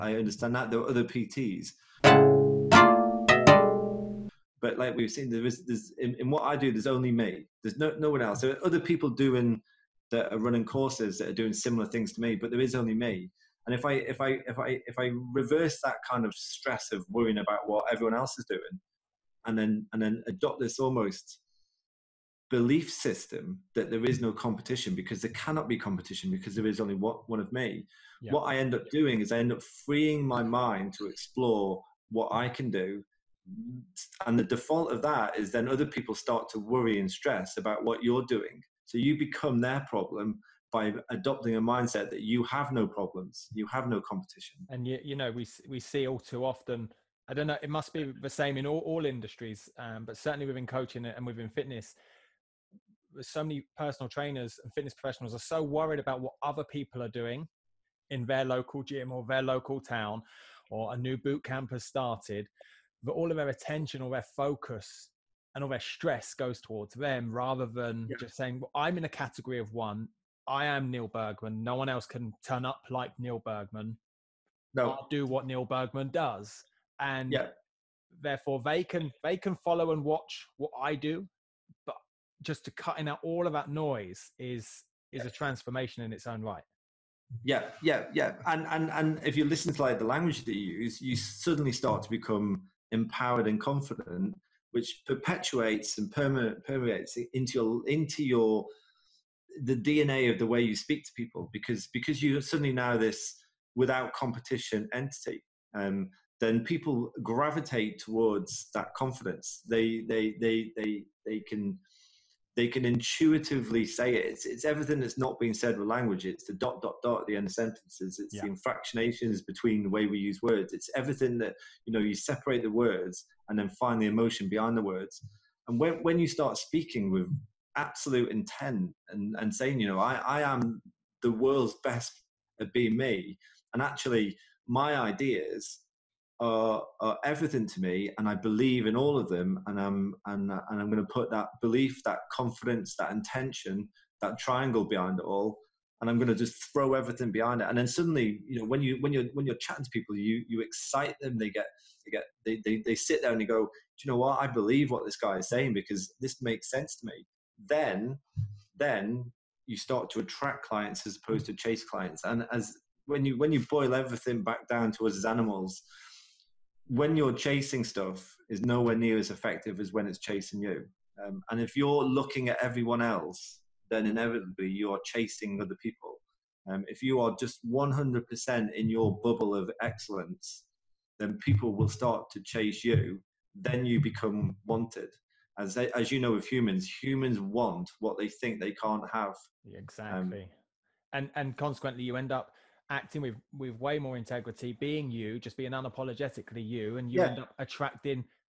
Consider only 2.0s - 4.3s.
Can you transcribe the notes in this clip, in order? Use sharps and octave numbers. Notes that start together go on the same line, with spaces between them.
A2 C#3 G#3 E4 F#5 A5
A3 A#3 E4 F4 D5
B2 D#5 E5
G3 G#3 A4 D5 D#5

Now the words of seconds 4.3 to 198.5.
But like we've seen, there is there's in, in what I do, there's only me. There's no no one else. There are other people doing that are running courses that are doing similar things to me, but there is only me. And if I if I if I if I reverse that kind of stress of worrying about what everyone else is doing, and then and then adopt this almost belief system that there is no competition because there cannot be competition because there is only one of me. Yeah. What I end up doing is I end up freeing my mind to explore what I can do. And the default of that is then other people start to worry and stress about what you're doing. So you become their problem by adopting a mindset that you have no problems, you have no competition. And you, you know, we we see all too often I don't know. It must be the same in all, all industries, um, but certainly within coaching and within fitness. So many personal trainers and fitness professionals are so worried about what other people are doing in their local gym or their local town, or a new boot camp has started, that all of their attention or their focus and all their stress goes towards them rather than yeah. just saying, well, I'm in a category of one. I am Neil Bergman. No one else can turn up like Neil Bergman. No. I'll do what Neil Bergman does and yeah. therefore they can they can follow and watch what I do, but just to cutting out all of that noise is is a transformation in its own right. Yeah, yeah, yeah. And and and if you listen to like the language that you use, you suddenly start to become empowered and confident, which perpetuates and permeates into your into your the DNA of the way you speak to people because because you suddenly now this without competition entity. Um, then people gravitate towards that confidence. They they they they they can they can intuitively say it. It's, it's everything that's not being said with language. It's the dot dot dot at the end of sentences. It's yeah. the infractionations between the way we use words. It's everything that you know. You separate the words and then find the emotion behind the words. And when when you start speaking with absolute intent and and saying, you know, I I am the world's best at being me, and actually my ideas are, are everything to me, and I believe in all of them, and I'm and and I'm going to put that belief, that confidence, that intention, that triangle behind it all, and I'm going to just throw everything behind it. And then suddenly, you know, when you when you're when you're chatting to people, you you excite them. They get they get they they, they sit there and they go, do you know what? I believe what this guy is saying because this makes sense to me. Then then you start to attract clients as opposed to chase clients. And as when you when you boil everything back down to us as animals, when you're chasing stuff is nowhere near as effective as when it's chasing you. Um, and if you're looking at everyone else, then inevitably you're chasing other people. Um, if you are just 100% in your bubble of excellence, then people will start to chase you. Then you become wanted. As, they, as you know, with humans, humans want what they think they can't have. Exactly. Um, and, and consequently, you end up acting with with way more integrity, being you, just being unapologetically you, and you yeah. end up attracting